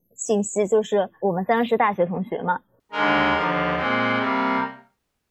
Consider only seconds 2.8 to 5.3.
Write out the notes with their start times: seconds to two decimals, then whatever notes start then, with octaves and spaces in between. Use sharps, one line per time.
2.91 D#2 D3 G#3 A#4
3.33 D#2 D3 F3
3.76 A#2 G#3 C4
4.18 C3 G3 A#3